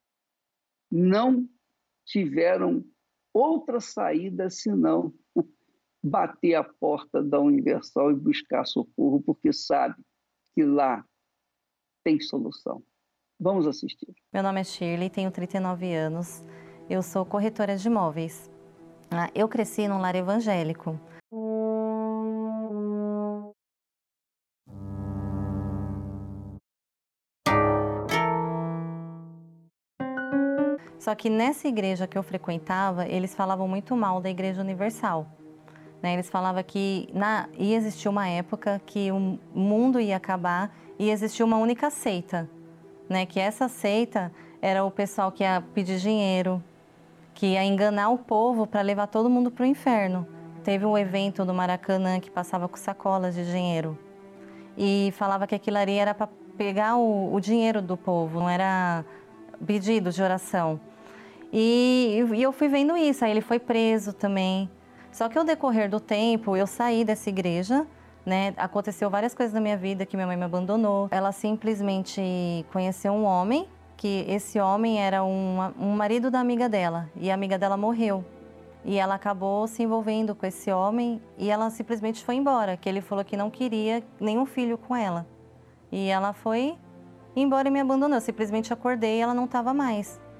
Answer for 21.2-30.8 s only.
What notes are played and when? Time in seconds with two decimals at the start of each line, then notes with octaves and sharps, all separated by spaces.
21.33 A3
22.69 G#3
24.70 C#2 G2
27.46 C#2 G#2 D4 D#4 G4
28.09 E3 E4 A4 A#4
30.00 C4
30.17 F#6
30.32 C#4
30.58 D4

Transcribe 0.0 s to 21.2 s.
não tiveram outra saída senão bater a porta da Universal e buscar socorro, porque sabe que lá tem solução. Vamos assistir. Meu nome é Shirley, tenho 39 anos. Eu sou corretora de imóveis. Ah, eu cresci num lar evangélico.